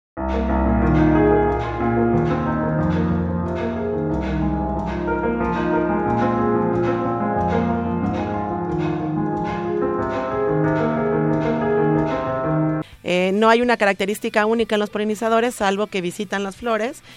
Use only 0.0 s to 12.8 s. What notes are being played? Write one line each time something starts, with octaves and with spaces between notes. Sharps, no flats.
C2
A#3
C2
A#2
D#3
D#4
G#4
A#3
A#2
F4
A#2
A#3
D#2
C4
D#4
D#3
F2
A#3
F2
F3
C3
A#3
G#4
D#3
C2
D#3
G#3
C3
F3
D#4
A#4
A#3
F3
D#4
A#4
G#3
A#2
C4
G#4
F3
A#2
C4
A#2
G#3
F2
A#3
F4
F3
G#2
G#3
F4
F3
D#3
F4
D#3
G#3
F3
F4
G#4
C4
C3
C4
G#4
D#3
C3
A#3
G#4
D#3
C3
A#3
G#4
D#3
C3
C4
C3
D#3